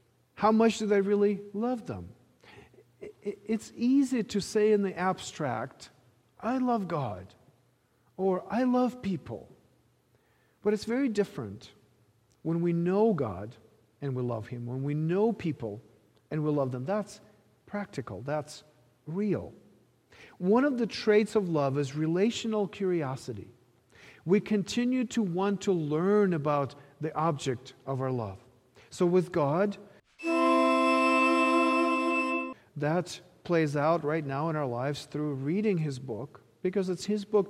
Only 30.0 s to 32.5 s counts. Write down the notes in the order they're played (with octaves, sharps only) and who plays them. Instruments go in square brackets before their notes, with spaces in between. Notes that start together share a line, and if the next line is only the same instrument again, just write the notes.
[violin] C4 E7 [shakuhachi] E4